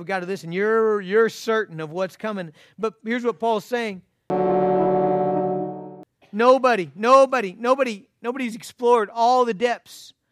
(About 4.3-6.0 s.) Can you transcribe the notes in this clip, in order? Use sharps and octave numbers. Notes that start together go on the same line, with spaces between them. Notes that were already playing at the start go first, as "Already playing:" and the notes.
Already playing: D#2 D3 F#3
F4
E4
D#4
D#4
D#4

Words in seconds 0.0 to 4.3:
of God of this, and you're, you're certain of what's coming. But here's what Paul's saying